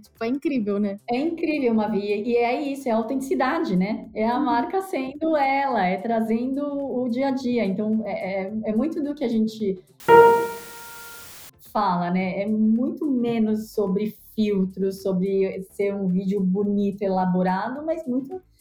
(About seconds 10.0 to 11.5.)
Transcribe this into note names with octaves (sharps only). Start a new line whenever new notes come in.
A#4